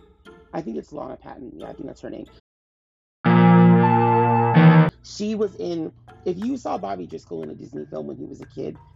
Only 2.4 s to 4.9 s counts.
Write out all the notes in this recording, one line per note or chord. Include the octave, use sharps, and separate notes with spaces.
A#2 F3
A5
D#2 D#3 E3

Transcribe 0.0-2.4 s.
I think it's Lana Patten. Yeah, I think that's her name.